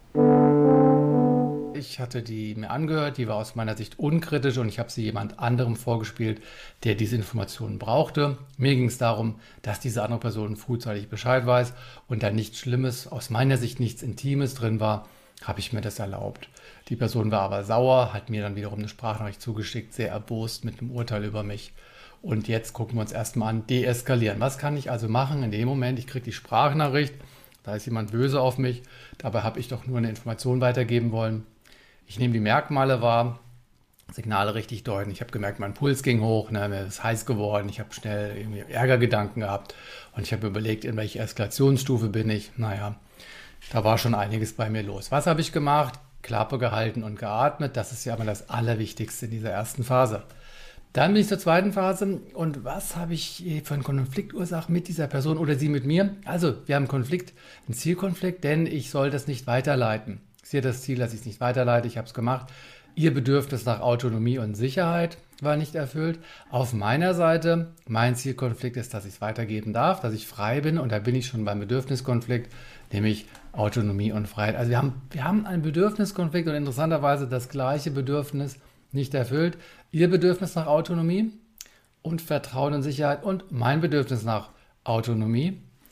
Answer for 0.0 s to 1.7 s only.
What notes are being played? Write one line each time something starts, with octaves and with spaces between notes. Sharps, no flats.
D3 B3
C4
B3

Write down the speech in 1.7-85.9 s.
Ich hatte die mir angehört. Die war aus meiner Sicht unkritisch und ich habe sie jemand anderem vorgespielt, der diese Informationen brauchte. Mir ging es darum, dass diese andere Person frühzeitig Bescheid weiß und da nichts Schlimmes, aus meiner Sicht nichts Intimes drin war, habe ich mir das erlaubt. Die Person war aber sauer, hat mir dann wiederum eine Sprachnachricht zugeschickt, sehr erbost mit einem Urteil über mich. Und jetzt gucken wir uns erstmal an, deeskalieren. Was kann ich also machen in dem Moment? Ich kriege die Sprachnachricht da ist jemand böse auf mich. Dabei habe ich doch nur eine Information weitergeben wollen. Ich nehme die Merkmale wahr, Signale richtig deuten. Ich habe gemerkt, mein Puls ging hoch, ne, mir ist heiß geworden. Ich habe schnell irgendwie Ärgergedanken gehabt und ich habe überlegt, in welche Eskalationsstufe bin ich. Naja, da war schon einiges bei mir los. Was habe ich gemacht? Klappe gehalten und geatmet. Das ist ja immer das Allerwichtigste in dieser ersten Phase. Dann bin ich zur zweiten Phase. Und was habe ich für einen Konfliktursache mit dieser Person oder sie mit mir? Also, wir haben einen Konflikt, einen Zielkonflikt, denn ich soll das nicht weiterleiten. Ich sehe das Ziel, dass ich es nicht weiterleite. Ich habe es gemacht. Ihr Bedürfnis nach Autonomie und Sicherheit war nicht erfüllt. Auf meiner Seite, mein Zielkonflikt ist, dass ich es weitergeben darf, dass ich frei bin. Und da bin ich schon beim Bedürfniskonflikt, nämlich Autonomie und Freiheit. Also wir haben, wir haben einen Bedürfniskonflikt und interessanterweise das gleiche Bedürfnis nicht erfüllt. Ihr Bedürfnis nach Autonomie und Vertrauen und Sicherheit und mein Bedürfnis nach Autonomie